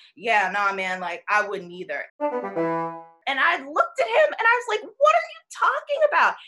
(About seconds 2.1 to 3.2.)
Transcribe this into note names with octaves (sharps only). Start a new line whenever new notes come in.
D4
B3
G3
E3